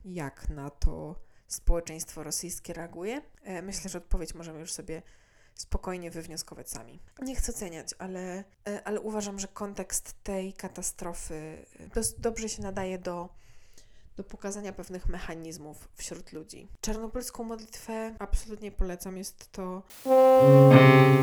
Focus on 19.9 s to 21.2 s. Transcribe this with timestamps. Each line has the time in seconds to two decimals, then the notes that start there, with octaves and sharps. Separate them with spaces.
20.08 C4
20.41 C#3
20.70 C3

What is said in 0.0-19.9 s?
jak na to społeczeństwo rosyjskie reaguje, e, myślę, że odpowiedź możemy już sobie spokojnie wywnioskować sami. Nie chcę oceniać, ale, e, ale uważam, że kontekst tej katastrofy e, dobrze się nadaje do do pokazania pewnych mechanizmów wśród ludzi. Czarnobylską modlitwę absolutnie polecam. Jest to